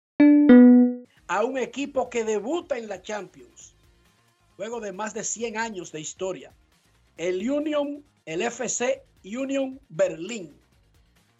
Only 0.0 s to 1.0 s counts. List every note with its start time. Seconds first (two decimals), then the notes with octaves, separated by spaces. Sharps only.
0.20 D4
0.49 B3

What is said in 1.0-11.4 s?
a un equipo que debuta en la Champions. Luego de más de 100 años de historia. El Union, el FC Union Berlín.